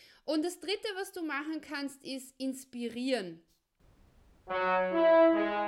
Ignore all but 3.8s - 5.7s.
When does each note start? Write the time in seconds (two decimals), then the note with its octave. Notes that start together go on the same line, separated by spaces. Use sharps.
4.49 F#3
4.92 E4
5.33 G#3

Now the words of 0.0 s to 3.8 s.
Und das Dritte, was du machen kannst, ist inspirieren.